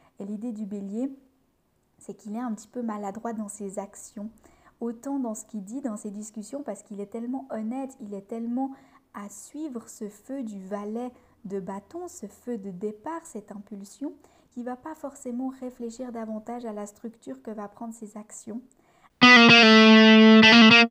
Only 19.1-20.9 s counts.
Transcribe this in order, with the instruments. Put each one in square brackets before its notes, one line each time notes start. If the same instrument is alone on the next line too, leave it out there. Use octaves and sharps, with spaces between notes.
[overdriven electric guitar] B3
A#3
A#3
A3
A3
A#3
A3
A#3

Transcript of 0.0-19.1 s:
Et l'idée du bélier, c'est qu'il est un petit peu maladroit dans ses actions, autant dans ce qu'il dit, dans ses discussions, parce qu'il est tellement honnête, il est tellement à suivre ce feu du valet de bâton, ce feu de départ, cette impulsion, qui va pas forcément réfléchir davantage à la structure que va prendre ses actions,